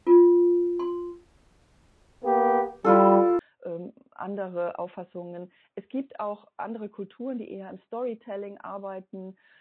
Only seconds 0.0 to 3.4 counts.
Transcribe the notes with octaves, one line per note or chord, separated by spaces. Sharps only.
F4
C6
A#3 B3 G4
G3 E4 F4 A4